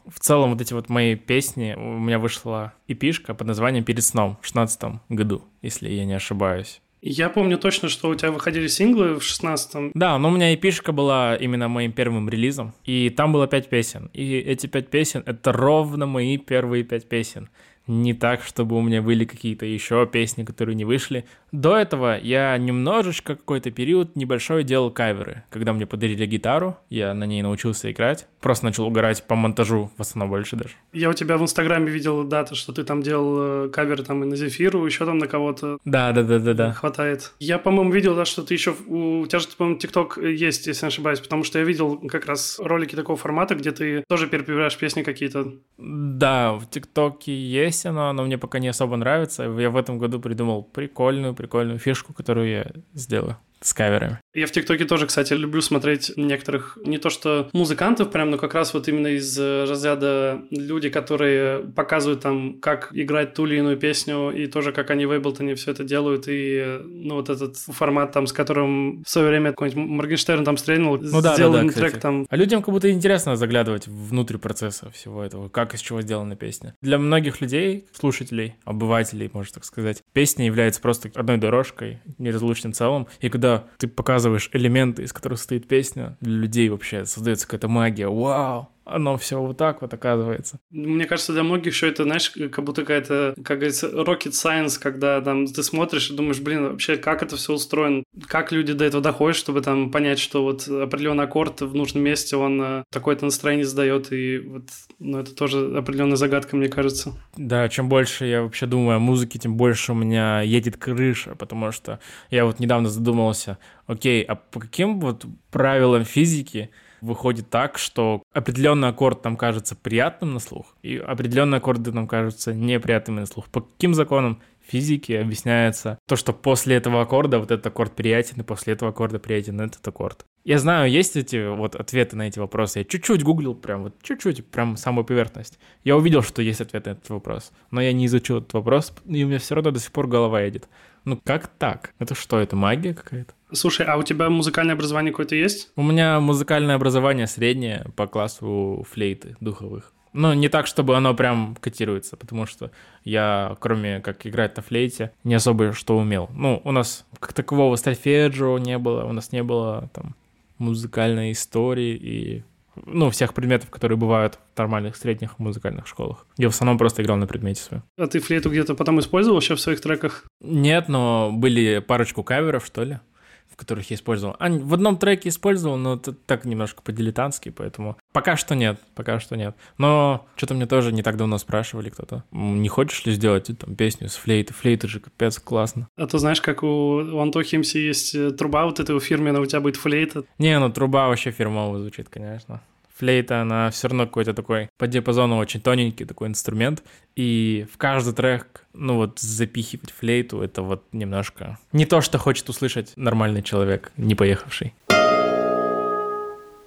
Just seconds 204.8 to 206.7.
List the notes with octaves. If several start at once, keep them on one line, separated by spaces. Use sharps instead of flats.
B1 G#4 D#5 F5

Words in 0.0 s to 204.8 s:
В целом вот эти вот мои песни, у меня вышла эпишка под названием «Перед сном» в шестнадцатом году, если я не ошибаюсь. Я помню точно, что у тебя выходили синглы в 16-м. Да, но у меня эпишка была именно моим первым релизом, и там было пять песен. И эти пять песен— это ровно мои первые пять песен не так, чтобы у меня были какие-то еще песни, которые не вышли. До этого я немножечко какой-то период небольшой делал каверы. Когда мне подарили гитару, я на ней научился играть. Просто начал угорать по монтажу, в основном больше даже. Я у тебя в Инстаграме видел даты, что ты там делал э, каверы там и на Зефиру, еще там на кого-то. Да, да, да, да, да. Хватает. Я, по-моему, видел, да, что ты еще... У тебя же, по-моему, ТикТок есть, если не ошибаюсь, потому что я видел как раз ролики такого формата, где ты тоже перепеваешь песни какие-то. Да, в ТикТоке есть оно, но мне пока не особо нравится. Я в этом году придумал прикольную, прикольную фишку, которую я сделаю с каверами. Я в ТикТоке тоже, кстати, люблю смотреть некоторых, не то что музыкантов прям, но как раз вот именно из э, разряда люди, которые показывают там, как играть ту или иную песню, и тоже как они в Эйблтоне все это делают, и ну вот этот формат там, с которым в свое время какой-нибудь Моргенштерн там стрельнул, ну, да, сделал да, да, трек там. А людям как будто интересно заглядывать внутрь процесса всего этого, как из чего сделана песня. Для многих людей, слушателей, обывателей, можно так сказать, песня является просто одной дорожкой, неразлучным целым, и когда ты показываешь элементы, из которых состоит песня, для людей вообще создается какая-то магия. Вау! Оно все вот так вот оказывается. Мне кажется, для многих еще это, знаешь, как будто какая-то, как говорится, rocket science, когда там ты смотришь и думаешь, блин, вообще как это все устроено, как люди до этого доходят, чтобы там понять, что вот определенный аккорд в нужном месте, он э, такое-то настроение задает, и вот, ну, это тоже определенная загадка, мне кажется. Да, чем больше я вообще думаю о музыке, тем больше у меня едет крыша, потому что я вот недавно задумался, окей, а по каким вот правилам физики выходит так, что определенный аккорд нам кажется приятным на слух, и определенные аккорды нам кажутся неприятными на слух. По каким законам физики объясняется то, что после этого аккорда вот этот аккорд приятен, и после этого аккорда приятен этот аккорд. Я знаю, есть эти вот ответы на эти вопросы. Я чуть-чуть гуглил, прям вот чуть-чуть, прям самую поверхность. Я увидел, что есть ответ на этот вопрос, но я не изучил этот вопрос, и у меня все равно до сих пор голова едет. Ну как так? Это что, это магия какая-то? Слушай, а у тебя музыкальное образование какое-то есть? У меня музыкальное образование среднее по классу флейты духовых. Но не так, чтобы оно прям котируется, потому что я, кроме как играть на флейте, не особо что умел. Ну, у нас как такового стальфеджио не было, у нас не было там музыкальной истории и ну, всех предметов, которые бывают в нормальных средних музыкальных школах. Я в основном просто играл на предмете своем. А ты флейту где-то потом использовал еще в своих треках? Нет, но были парочку каверов, что ли которых я использовал. А, в одном треке использовал, но это так немножко по-дилетантски, поэтому пока что нет, пока что нет. Но что-то мне тоже не так давно спрашивали кто-то, не хочешь ли сделать там песню с флейты? Флейты же капец классно. А то знаешь, как у, у Антохи МС есть э, труба вот этой у фирменная, у тебя будет флейта. Не, ну труба вообще фирмово звучит, конечно флейта, она все равно какой-то такой по диапазону очень тоненький такой инструмент, и в каждый трек, ну вот запихивать флейту, это вот немножко не то, что хочет услышать нормальный человек, не поехавший.